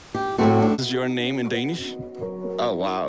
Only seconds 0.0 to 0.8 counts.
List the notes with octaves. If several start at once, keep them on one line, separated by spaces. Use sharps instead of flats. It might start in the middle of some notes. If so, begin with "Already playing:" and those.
G4
A2 A3 C4 F#4
D4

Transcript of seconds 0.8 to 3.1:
is your name in Danish. Oh wow.